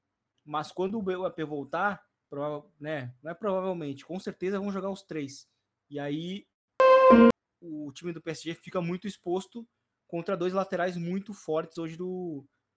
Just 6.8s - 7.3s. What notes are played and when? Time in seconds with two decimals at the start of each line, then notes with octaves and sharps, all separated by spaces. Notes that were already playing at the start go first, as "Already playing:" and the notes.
Already playing: C5
7.10 A#3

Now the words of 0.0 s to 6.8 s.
Mas quando o Mbappé voltar, né, não é provavelmente, com certeza vão jogar os três. E aí